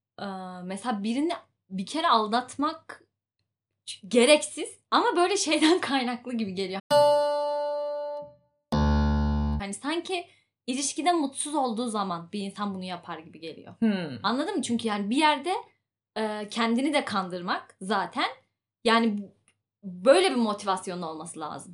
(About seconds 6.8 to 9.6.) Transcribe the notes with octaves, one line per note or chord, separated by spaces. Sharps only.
D4
D2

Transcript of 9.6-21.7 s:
Hani sanki ilişkide mutsuz olduğu zaman bir insan bunu yapar gibi geliyor. Hmm. Anladın mı? Çünkü yani bir yerde e, kendini de kandırmak zaten yani böyle bir motivasyonun olması lazım.